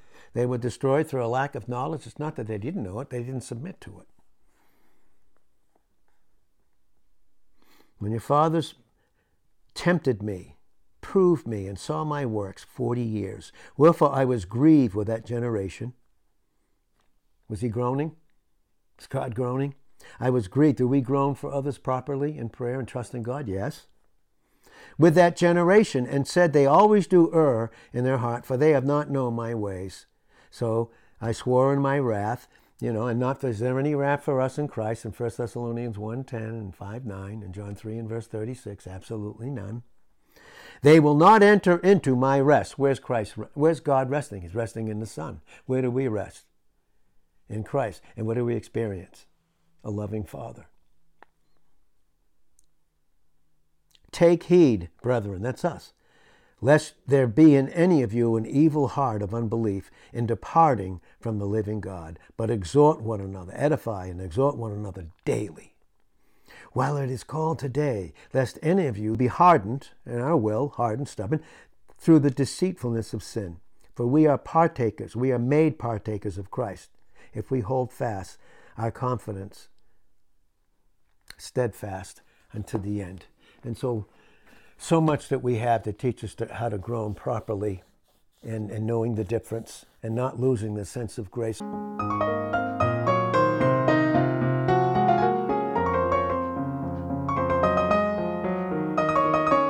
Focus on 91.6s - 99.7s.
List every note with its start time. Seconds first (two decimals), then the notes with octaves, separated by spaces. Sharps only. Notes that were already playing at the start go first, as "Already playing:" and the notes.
Already playing: G#3 C#4
91.73 G#3
91.99 G#2 D#6
92.10 C#6
92.21 D#5 D#6
92.27 A#3
92.53 C4 F5 F6
92.80 A#2 D#5 D#6
93.07 F#3 C#5 C#6
93.34 D#3 C5 C6
93.60 C3 C5 C6
93.88 D#3 D#4 D#5
94.14 C3 F4 F5
94.41 C3
94.68 F3 F#4 F#5
94.95 G#3 F#4 F#5
95.08 F4 F5
95.18 G#5
95.22 A#3 F#4 F#5
95.49 C#4 G#4 G#5
95.75 F2 A#4 A#5
95.86 C#6
95.93 C5 C6
96.03 F3
96.12 C#5 C#6
96.29 C4 C5 C6
96.56 C#3
96.83 F2
97.10 C#3
97.29 C#6
97.36 F2 C5 C6
97.50 C5 C6
97.63 F#3 D#5 D#6
97.77 D#5 D#6
97.90 G#3 D#5 D#6
98.18 F3
98.44 F#3
98.71 D#3
98.98 D#3 D#5 D#6
99.09 D#6
99.16 C#5 C#6
99.25 D#3
99.34 D#5 D#6
99.47 D#6
99.51 C#4 C#5 C#6